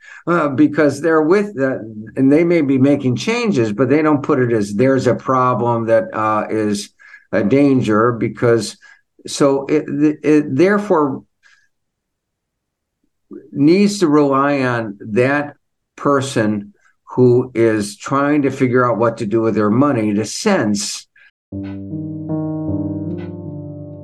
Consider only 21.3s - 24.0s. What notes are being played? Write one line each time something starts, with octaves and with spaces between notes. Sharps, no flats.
G2
D#3
D#3
G2
F3
D3